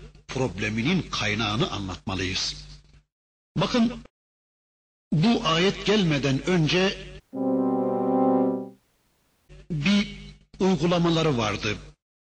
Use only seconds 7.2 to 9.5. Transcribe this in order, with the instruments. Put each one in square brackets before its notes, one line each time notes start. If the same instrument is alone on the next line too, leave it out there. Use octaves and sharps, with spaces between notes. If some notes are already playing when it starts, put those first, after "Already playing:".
[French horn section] B2 G3 C4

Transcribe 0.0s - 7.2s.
probleminin kaynağını anlatmalıyız. Bakın bu ayet gelmeden önce